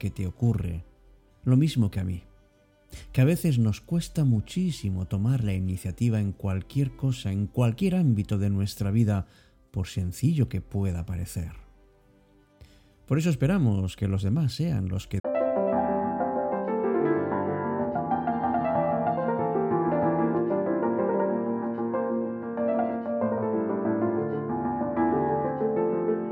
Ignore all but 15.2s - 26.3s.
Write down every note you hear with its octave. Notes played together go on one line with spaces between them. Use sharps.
C4 D5
E5
C4
E5
G3 D5
E5
E2
G5
G3
E2
C4 F5
C4 D5
G3 C5
A#3 A4
A#3 G4
F4
D3
E4
G2
G2
D3
A#3
E2 D5
E3 F5
E2 G5
A#3 F5
E2 G5
E3 F5
E5
E3 D5
A#3 E5
E3 F5
C5
A#3
A#4
E3 A4
A#3 G4
E3 F4
E4
E2
D4
E3 E4
A#3 E4
A#2 F4
G3 D4
C4 E4
A#2 A#4
G3 C5
A#4
G3
A#4
A#2
A#2
A#2
A#2
A#3 C5
A#2
A#2
A#3
A#3 D5
E5
A#3
F5
A#3
A#3 D5
A2 C5
A#4
A2 A4
G3 E4
G3 D4
A2 E4
A2 F4
D3
D3
E2
E2
E2 D4
E2 E4
D3 G4
D3
C4
A3
F3 A4
F3
A3